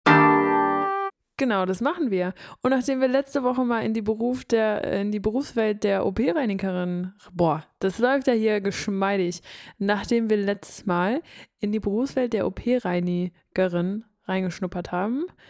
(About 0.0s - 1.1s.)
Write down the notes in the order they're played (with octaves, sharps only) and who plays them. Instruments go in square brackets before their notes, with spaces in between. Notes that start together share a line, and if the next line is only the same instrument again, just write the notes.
[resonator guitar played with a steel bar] G2 D#3 A#3 D4 A4 [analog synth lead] G4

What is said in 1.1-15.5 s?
Genau, das machen wir. Und nachdem wir letzte Woche mal in die Beruf der, in die Berufswelt der OP-Reinigerin, boah, das läuft ja hier geschmeidig. Nachdem wir letztes Mal in die Berufswelt der OP-Reinigerin reingeschnuppert haben,